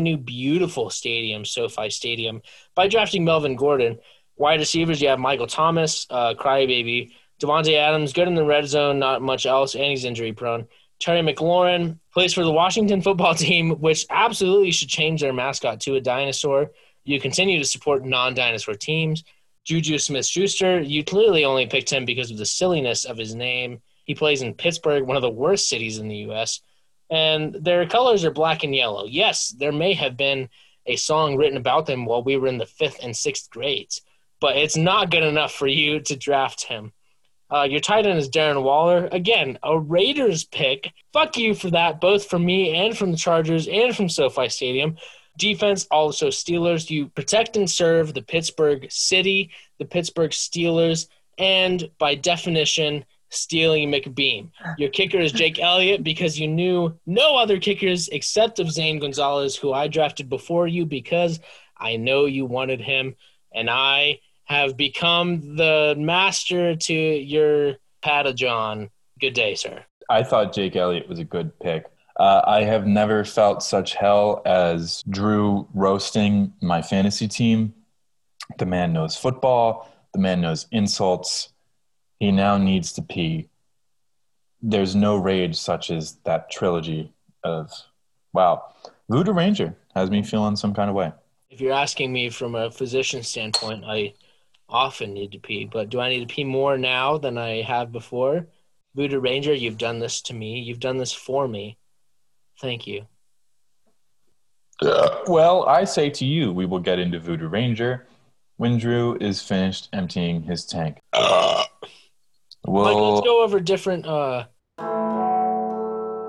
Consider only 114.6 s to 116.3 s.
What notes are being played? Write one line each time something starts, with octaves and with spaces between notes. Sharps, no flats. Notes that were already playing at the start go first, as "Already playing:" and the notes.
E3 A3 F4
A2 F#3
A4